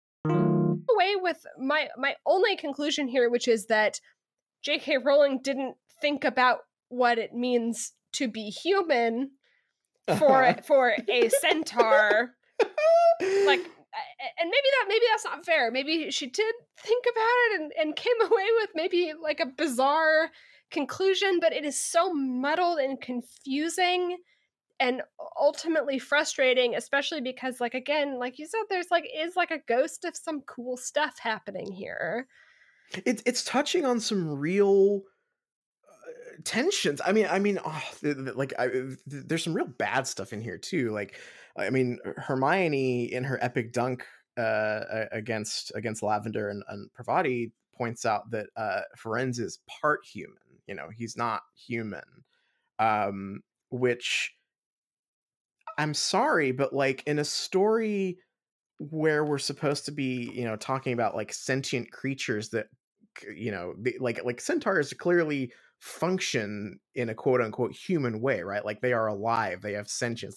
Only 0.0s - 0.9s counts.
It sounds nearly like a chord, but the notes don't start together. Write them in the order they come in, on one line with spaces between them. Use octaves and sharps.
D#3 F4 F#3 A3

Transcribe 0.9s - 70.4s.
away with my my only conclusion here which is that J.K. Rowling didn't think about what it means to be human for uh-huh. for a centaur like and maybe that maybe that's not fair. Maybe she did think about it and, and came away with maybe like a bizarre conclusion but it is so muddled and confusing and ultimately frustrating especially because like again like you said there's like is like a ghost of some cool stuff happening here. It's it's touching on some real tensions. I mean, I mean, oh, like I, there's some real bad stuff in here too. Like, I mean, Hermione in her epic dunk uh, against against Lavender and, and Parvati points out that uh, Firenze is part human. You know, he's not human. Um, which I'm sorry, but like in a story where we're supposed to be, you know, talking about like sentient creatures that you know like like centaurs clearly function in a quote unquote human way, right? Like they are alive, they have sentience,